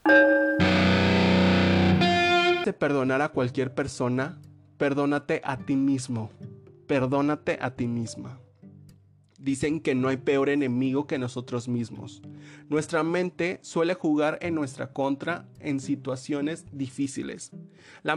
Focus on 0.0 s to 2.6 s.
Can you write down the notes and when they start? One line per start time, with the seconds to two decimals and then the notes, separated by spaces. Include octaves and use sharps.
0.06 D#4 C#5
0.60 F#2 B3
2.01 F4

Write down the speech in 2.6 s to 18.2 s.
de perdonar a cualquier persona, perdónate a ti mismo. Perdónate a ti misma. Dicen que no hay peor enemigo que nosotros mismos. Nuestra mente suele jugar en nuestra contra en situaciones difíciles. La